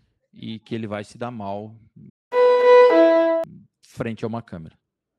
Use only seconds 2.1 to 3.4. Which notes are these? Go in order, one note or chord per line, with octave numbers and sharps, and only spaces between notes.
B4
B4
E4